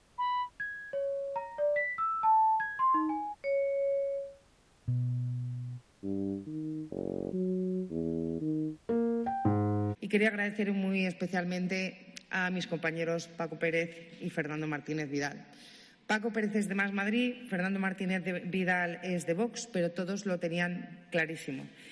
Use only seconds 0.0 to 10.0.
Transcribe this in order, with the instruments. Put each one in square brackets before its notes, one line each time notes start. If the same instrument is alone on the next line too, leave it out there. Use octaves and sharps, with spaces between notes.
[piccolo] B5
[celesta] G#6
C#5
A#5
D5
B6
E6
A5
G#6
C6
D#4
G#5
[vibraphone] C#5
[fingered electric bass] B2
[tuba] G2
D#3
F#1
F#3
E2
D#3
[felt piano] A#3
G5
G#2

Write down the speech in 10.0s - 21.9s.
Y quería agradecer muy especialmente a mis compañeros Paco Pérez y Fernando Martínez Vidal. Paco Pérez es de Más Madrid, Fernando Martínez Vidal es de Vox, pero todos lo tenían clarísimo